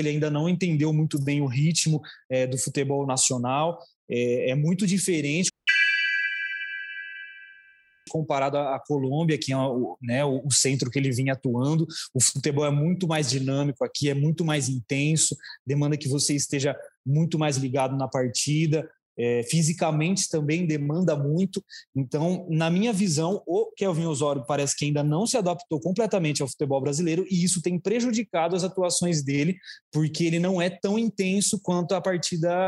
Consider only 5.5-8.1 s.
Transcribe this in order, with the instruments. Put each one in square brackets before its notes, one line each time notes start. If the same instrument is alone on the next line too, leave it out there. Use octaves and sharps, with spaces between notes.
[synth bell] G6 G#6 B6 D7 E7 F#7